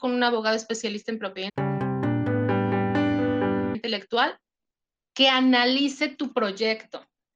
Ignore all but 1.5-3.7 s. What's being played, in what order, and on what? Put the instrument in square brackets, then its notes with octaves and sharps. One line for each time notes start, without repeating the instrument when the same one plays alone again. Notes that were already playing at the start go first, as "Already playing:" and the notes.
[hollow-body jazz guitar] C#3 [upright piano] G3
[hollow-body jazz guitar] C3 [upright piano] G3
[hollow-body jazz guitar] A#2 [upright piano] D4
[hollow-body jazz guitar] A2 [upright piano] B3
[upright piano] G3
G3
D4
B3
G3